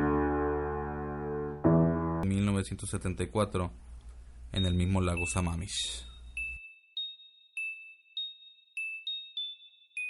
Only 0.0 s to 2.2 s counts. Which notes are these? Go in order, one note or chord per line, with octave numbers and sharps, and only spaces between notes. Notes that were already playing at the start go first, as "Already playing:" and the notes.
Already playing: D2 D3
E2 E3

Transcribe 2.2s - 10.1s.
1974. en el mismo lago Sammamish.